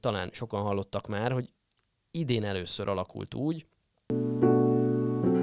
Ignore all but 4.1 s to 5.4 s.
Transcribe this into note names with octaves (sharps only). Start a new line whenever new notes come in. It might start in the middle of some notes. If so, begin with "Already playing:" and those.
Already playing: B2 A3 D4 F#4 A4
B2 A3 D4 F#4 A4
F#3 C4 F#4 A4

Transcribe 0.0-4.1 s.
talán sokan hallottak már, hogy idén először alakult úgy,